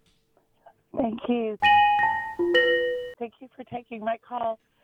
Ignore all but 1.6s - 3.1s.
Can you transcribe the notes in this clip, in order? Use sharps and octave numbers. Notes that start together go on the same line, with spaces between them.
G#5 A#6 D#7 F#7
A5 A#6
F4
B4 A#6 F#7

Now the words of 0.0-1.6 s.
Thank you.